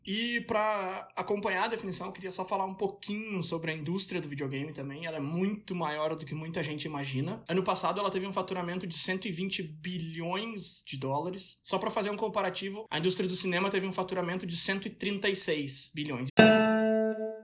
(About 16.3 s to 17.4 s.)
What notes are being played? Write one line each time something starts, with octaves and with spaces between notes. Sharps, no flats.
A3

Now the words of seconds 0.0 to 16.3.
E para acompanhar a definição, eu queria só falar um pouquinho sobre a indústria do videogame também. Ela é muito maior do que muita gente imagina. Ano passado ela teve um faturamento de 120 bilhões de dólares. Só para fazer um comparativo, a indústria do cinema teve um faturamento de 136 bilhões